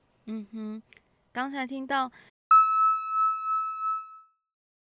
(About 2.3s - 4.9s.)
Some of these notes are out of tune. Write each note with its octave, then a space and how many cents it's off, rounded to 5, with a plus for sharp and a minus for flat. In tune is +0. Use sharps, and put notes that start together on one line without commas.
E6 -25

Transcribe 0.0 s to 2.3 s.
嗯哼，刚才听到